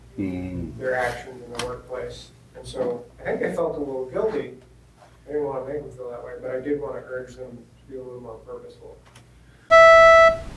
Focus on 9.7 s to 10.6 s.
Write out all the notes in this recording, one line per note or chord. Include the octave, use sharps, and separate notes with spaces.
E5